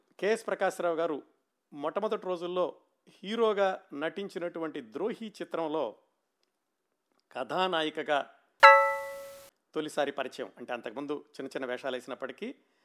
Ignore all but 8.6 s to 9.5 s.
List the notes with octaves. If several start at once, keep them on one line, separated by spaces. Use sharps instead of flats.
C#5 A5 E6 B6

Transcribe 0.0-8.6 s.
కెఎస్ ప్రకాశ్రావు గారు మొట్టమొదటి రోజుల్లో హీరోగా నటించినటువంటి ద్రోహి చిత్రంలో కథానాయికగా